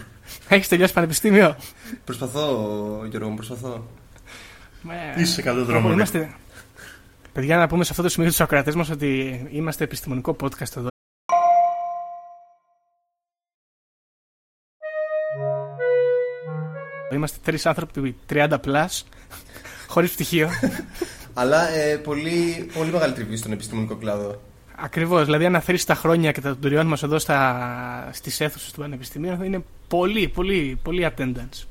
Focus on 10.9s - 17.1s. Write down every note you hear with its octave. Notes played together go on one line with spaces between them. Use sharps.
F5 C6
D#5
C#3
B4
D#3
C#5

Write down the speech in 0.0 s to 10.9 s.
Έχεις τελειώσει πανεπιστήμιο; προσπαθώ, Γιώργο μου, προσπαθώ. Ε, Είσαι σε καλό δρόμο. Είμαστε... Παιδιά, να πούμε σε αυτό το σημείο στους ακροατές μας ότι είμαστε επιστημονικό podcast εδώ.